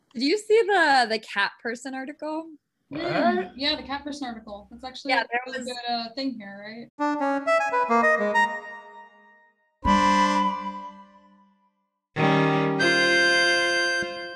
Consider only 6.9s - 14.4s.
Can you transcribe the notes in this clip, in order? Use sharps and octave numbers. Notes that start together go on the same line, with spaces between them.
D4
C#4
E5
G#5
B4
A#3
D#5
G#3
A#5
G3 D4 C5 B5
D#3 G3 C#4
F4 C5 G6